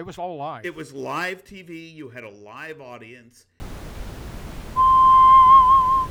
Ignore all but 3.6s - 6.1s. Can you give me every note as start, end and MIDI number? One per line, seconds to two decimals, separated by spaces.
4.77 6.02 84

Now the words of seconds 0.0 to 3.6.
it was all live. it was live tv you had a live audience